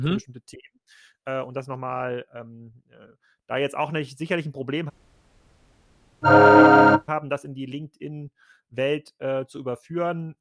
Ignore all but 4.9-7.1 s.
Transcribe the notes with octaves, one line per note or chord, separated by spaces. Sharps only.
G#2 C#3 D#4 F6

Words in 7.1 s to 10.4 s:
haben, das in die LinkedIn-Welt äh, zu überführen.